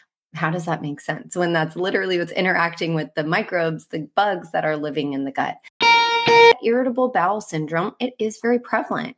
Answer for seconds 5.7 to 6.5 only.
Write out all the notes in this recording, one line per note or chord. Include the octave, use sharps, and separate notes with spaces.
A#4
A#4